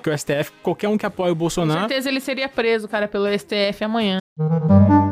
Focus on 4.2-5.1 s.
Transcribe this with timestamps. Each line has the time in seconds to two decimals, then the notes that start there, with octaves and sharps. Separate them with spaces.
4.39 D#3
4.49 E3
4.59 D#3
4.69 G2 G3
4.79 G#3
4.89 D4